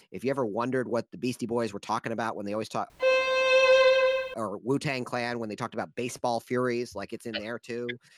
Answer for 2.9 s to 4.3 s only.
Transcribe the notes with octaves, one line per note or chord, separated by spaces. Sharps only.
C5